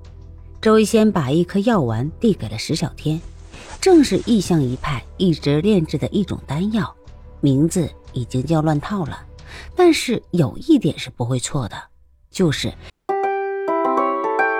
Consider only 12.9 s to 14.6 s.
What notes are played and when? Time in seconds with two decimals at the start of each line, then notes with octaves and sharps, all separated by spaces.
13.09 G4
13.23 G5
13.68 E4
13.84 C4
13.97 C#5
14.24 A4
14.39 G5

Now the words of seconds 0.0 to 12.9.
周一仙把一颗药丸递给了石小天，正是异象一派一直炼制的一种丹药，名字已经叫乱套了。但是有一点是不会错的，就是